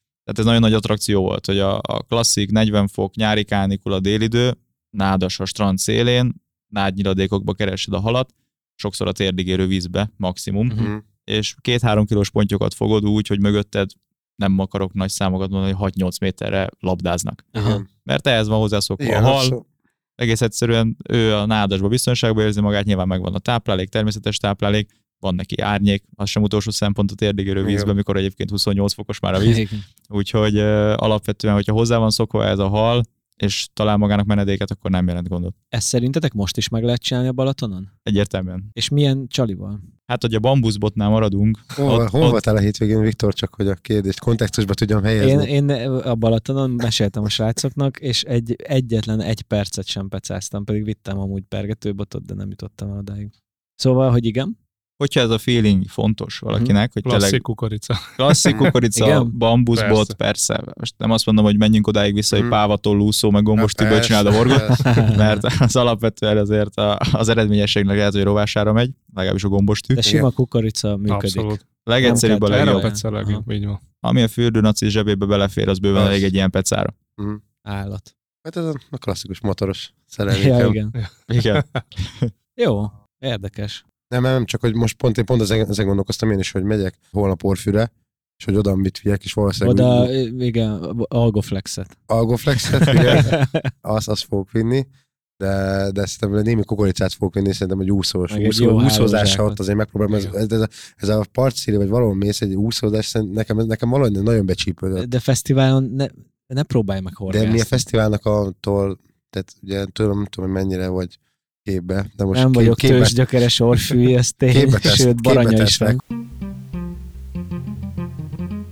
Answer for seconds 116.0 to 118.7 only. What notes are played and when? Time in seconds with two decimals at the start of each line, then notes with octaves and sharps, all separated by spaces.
116.10 C3 A#3
116.31 C2
116.41 G3
116.52 C3
116.73 C2 F3
116.94 C2
117.14 C2
117.35 F2 F3
117.51 F3
117.56 C3
117.67 G#3
117.76 F2
117.83 G3
117.97 C3 F3
118.18 F2 D#3
118.33 D#3
118.39 F2 F3
118.51 G#3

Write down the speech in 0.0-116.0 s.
Tehát ez nagyon nagy attrakció volt, hogy a, a klasszik 40 fok nyári kánikula délidő, nádas a strand szélén, nádnyiladékokba keresed a halat, sokszor a térdig érő vízbe maximum, Mhm. És két-három kilós pontyokat fogod úgy, hogy mögötted nem akarok nagy számokat mondani, hogy 6-8 méterre labdáznak. Igen. Mert ehhez van hozzászokva Igen, a hal, abszolút. egész egyszerűen ő a nádasba biztonságban érzi magát, nyilván megvan a táplálék, természetes táplálék, van neki árnyék, az sem utolsó szempont a térdigérő Igen. vízben, mikor egyébként 28 fokos már a víz. Igen. Úgyhogy uh, alapvetően, hogyha hozzá van szokva ez a hal, és talál magának menedéket, akkor nem jelent gondot. Ezt szerintetek most is meg lehet csinálni a Balatonon? Egyértelműen. És milyen csalival? Hát, hogy a bambuszbotnál maradunk. Hol, ott- hol ott- voltál a hétvégén, Viktor, csak hogy a kérdést kontextusba tudjam helyezni? Én, én a Balatonon meséltem a srácoknak, és egy, egyetlen egy percet sem pecáztam, pedig vittem amúgy pergetőbotot, de nem jutottam el odáig. Szóval, hogy igen, Hogyha ez a feeling fontos valakinek, hogy Klasszik tényleg kukorica. klasszik kukorica, bambuszbot, persze. persze. Most nem azt mondom, hogy menjünk odáig vissza, hogy Mhm. pávatól lúszó, meg gombos Tibor csináld a horgot, mert az alapvetően azért az eredményességnek lehet, hogy rovására megy, legalábbis a gombos tű. de sima kukorica működik. Abszolút. Legegyszerűbb a legjobb. pecel legjobb, így van. Ami a fürdőnaci zsebébe belefér, az bőven elég egy ilyen pecára. Mhm. Állat. Hát ez a, a klasszikus motoros Ja, szerelmékem. igen. Igen. Jó, érdekes. Nem, nem, csak hogy most pont, én pont ezen, ezen gondolkoztam én is, hogy megyek holnap Orfűre, és hogy oda mit vigyek, és valószínűleg Oda, úgy- igen, Algoflexet. Algoflexet vigyek, azt, azt fogok vinni, de, de szerintem némi kukoricát fogok vinni, szerintem egy úszós, Meg egy úszó, úszózással hálózsákot. ott azért megpróbálom, ez, ez, ez, a, ez a partszíri, vagy valahol mész egy úszózás, nekem, nekem valahogy nagyon becsípődött. De fesztiválon ne, ne próbálj meg De horgászni. mi a fesztiválnak attól, tehát ugye tudom, nem tudom, hogy mennyire vagy képbe, de most nem kép- vagyok képbe- tőzsgyökeres orfű, ez tény, képbe tesz, sőt, baranya is van.